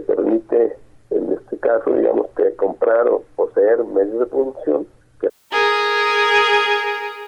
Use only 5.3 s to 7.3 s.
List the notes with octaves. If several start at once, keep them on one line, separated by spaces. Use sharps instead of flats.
G#4 A#4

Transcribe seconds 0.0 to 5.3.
permite, en este caso, digamos, que comprar o poseer medios de producción, que